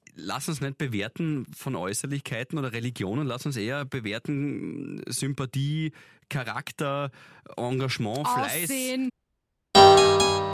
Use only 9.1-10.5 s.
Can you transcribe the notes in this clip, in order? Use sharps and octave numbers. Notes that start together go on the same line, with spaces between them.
G2 D#3 G3 G5
G#5
G#5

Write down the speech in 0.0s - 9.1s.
lass uns nicht bewerten von Äußerlichkeiten oder Religionen, lass uns eher bewerten Sympathie, Charakter, Engagement, Fleiß, Aussehen.